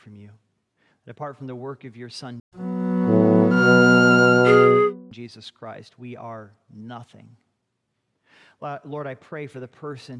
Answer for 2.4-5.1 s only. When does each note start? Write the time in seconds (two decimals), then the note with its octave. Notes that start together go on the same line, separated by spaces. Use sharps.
2.57 F#3 B3
3.06 A2
3.55 B2 F6
4.46 G#4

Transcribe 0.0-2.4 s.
from you. That apart from the work of your Son,